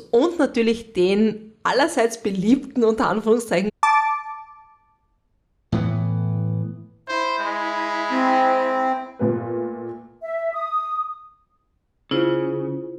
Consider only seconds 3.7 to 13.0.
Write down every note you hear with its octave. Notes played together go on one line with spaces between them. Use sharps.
A5 D6
A2 E3 B3
E4 C5
G#3
C4
A#2 A3 B3 B4
E5
D#6
C#3 E4 F4 C5